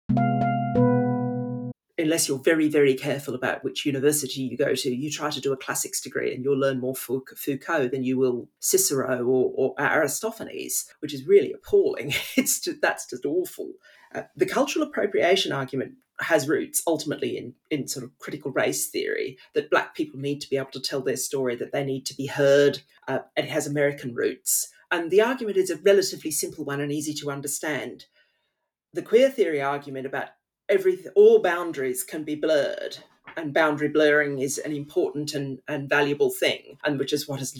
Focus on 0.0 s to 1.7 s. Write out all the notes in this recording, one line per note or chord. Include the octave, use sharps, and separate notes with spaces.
C3 G#3 B3
F5
F5
B2 G#3 B3 B4